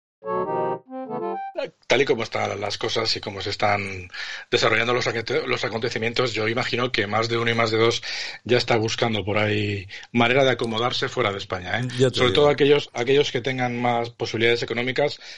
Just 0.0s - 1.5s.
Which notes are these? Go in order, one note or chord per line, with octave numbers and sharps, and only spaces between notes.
D2 B2 F#3 A4 C#5
B2 D#3 F3 D#4 G4
C4
C#3 E3 A3 B3 A4
G3 F4 A4
G5